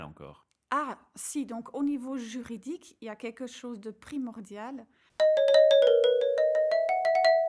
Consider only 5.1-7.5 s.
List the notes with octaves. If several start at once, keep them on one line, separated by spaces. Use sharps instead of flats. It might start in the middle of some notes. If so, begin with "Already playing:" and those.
D#5
C#5
C#5
D#5
C#5
B4
A#4
B4
C#5
D#5
D#5
E5
F#5
E5
F#5
E5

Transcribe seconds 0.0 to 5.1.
encore. Ah, si, donc au niveau juridique, il y a quelque chose de primordial.